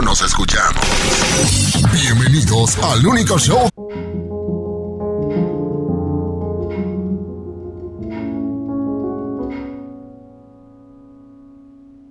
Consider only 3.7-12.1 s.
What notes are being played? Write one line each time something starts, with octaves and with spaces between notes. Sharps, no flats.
G#3
F2
F3
G#3
F3
G#3
G#3
G#3
D3
F3
D3
D3
F2
D3
G#3
G#3
F4
F#3
F#3
F#3
B3
F4
F4
F4
A2
C#4
C#4
A2
C#4
G#3
F#4
C#4
B3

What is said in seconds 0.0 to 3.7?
nos escuchamos. Bienvenidos al único show